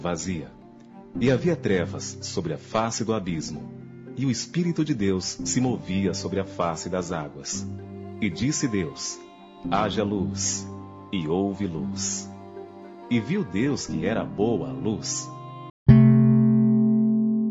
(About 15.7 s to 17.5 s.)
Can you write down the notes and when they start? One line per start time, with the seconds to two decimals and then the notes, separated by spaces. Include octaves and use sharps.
15.89 C3 A3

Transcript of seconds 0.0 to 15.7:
vazia. E havia trevas sobre a face do abismo. E o Espírito de Deus se movia sobre a face das águas. E disse Deus: Haja luz. E houve luz. E viu Deus que era boa a luz.